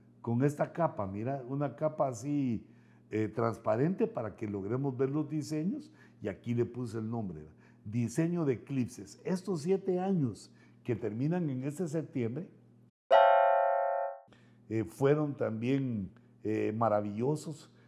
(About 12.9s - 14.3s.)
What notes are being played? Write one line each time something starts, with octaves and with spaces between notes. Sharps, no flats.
C5 C#5 E5 F5 G5 A5